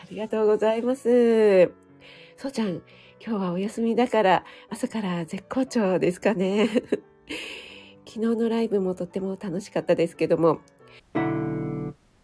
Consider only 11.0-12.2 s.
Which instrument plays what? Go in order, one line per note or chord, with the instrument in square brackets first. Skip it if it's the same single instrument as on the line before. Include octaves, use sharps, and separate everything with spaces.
[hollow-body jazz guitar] B1 D3 E4 E5 F#5